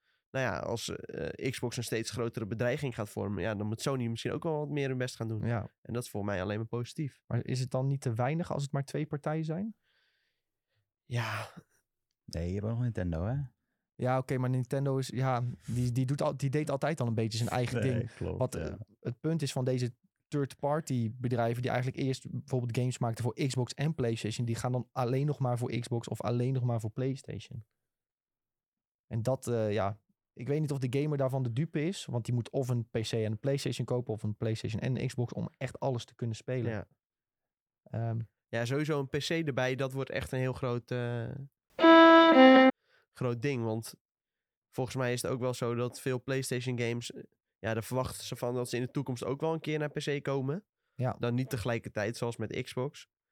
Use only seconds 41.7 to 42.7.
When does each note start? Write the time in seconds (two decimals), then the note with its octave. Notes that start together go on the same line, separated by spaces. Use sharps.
41.81 E4
42.35 C4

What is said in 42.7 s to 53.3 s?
groot ding. Want volgens mij is het ook wel zo dat veel PlayStation games... eh, Ja, daar verwachten ze van dat ze in de toekomst ook wel een keer naar PC komen. Ja. Dan niet tegelijkertijd, zoals met Xbox.